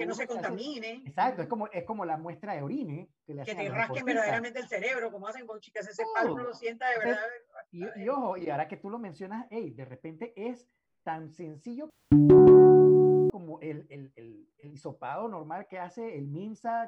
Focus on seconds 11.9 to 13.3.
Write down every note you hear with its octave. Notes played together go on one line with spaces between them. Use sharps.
D3 D4
F#4
A3
F#4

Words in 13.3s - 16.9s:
como el, el, el, el hisopado normal que hace el MINSA,